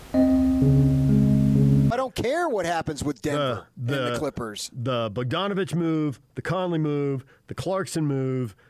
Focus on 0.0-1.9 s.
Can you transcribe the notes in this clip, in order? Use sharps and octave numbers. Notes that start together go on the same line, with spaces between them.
C4 D#5
C#3
G#3
C#3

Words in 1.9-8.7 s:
So I don't care what happens with Denver and the Clippers. The Bogdanovich move, the Conley move, the Clarkson move.